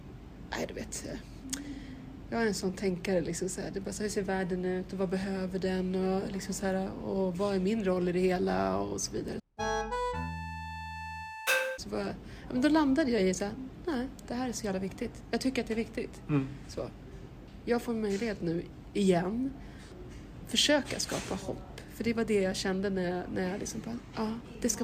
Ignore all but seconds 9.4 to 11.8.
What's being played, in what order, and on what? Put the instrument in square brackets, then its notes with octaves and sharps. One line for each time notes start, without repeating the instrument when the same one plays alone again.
[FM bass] G1 [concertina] A3 G#5
[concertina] B4
[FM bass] E2 [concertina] A5
[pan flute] C5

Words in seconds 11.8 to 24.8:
Så bara, ja, men då landade jag i så här, nej, det här är så jävla viktigt. Jag tycker att det är viktigt. Mm. Så. Jag får möjlighet nu igen försöka skapa hopp. För det var det jag kände när jag, när jag liksom bara, ja, det ska